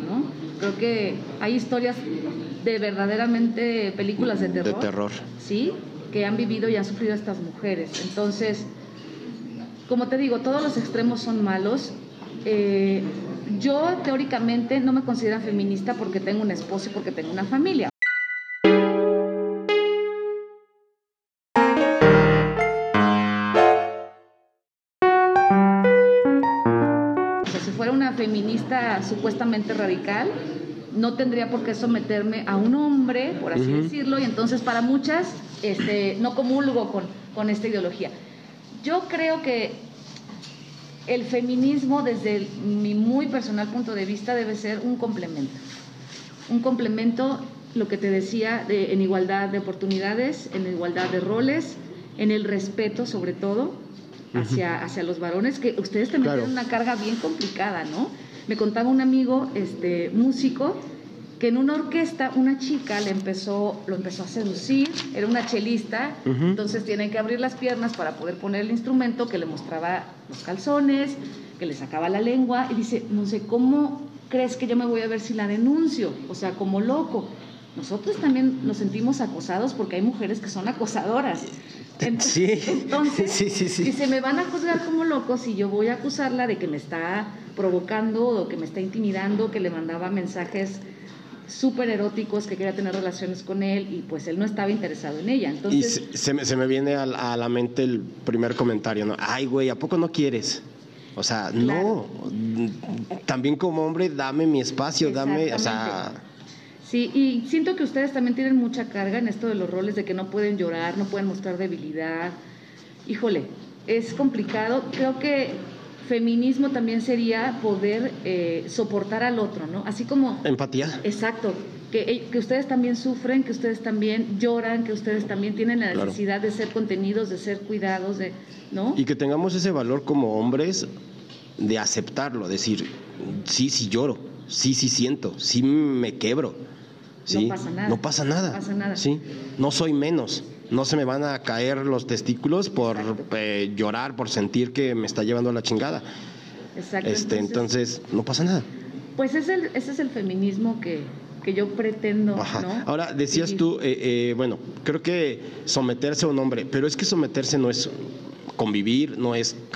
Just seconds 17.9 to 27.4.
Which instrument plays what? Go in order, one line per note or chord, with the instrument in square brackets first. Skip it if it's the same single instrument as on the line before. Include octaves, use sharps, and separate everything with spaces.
[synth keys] F#6 B6
G3 E4 G4 G#4 D5
G#4
[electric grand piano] A#3 C4 A#4 G#5 A#5
D#4 C#5
A#1 D#3 G3 A#4
A4 F5 C7
G#2
F4 A4 C#5 D#5 F5 F#5
F#4
G5
G3
B4
C#4
A#5
A#2
D4
F#4